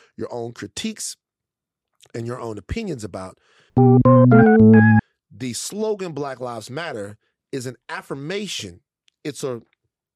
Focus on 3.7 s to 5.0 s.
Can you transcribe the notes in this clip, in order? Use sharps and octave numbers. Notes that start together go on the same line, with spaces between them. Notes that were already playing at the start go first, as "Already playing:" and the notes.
B2 G4
B2 C5
A3 F5
G5
F#5
A2
G#5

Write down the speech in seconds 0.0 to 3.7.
your own critiques and your own opinions about.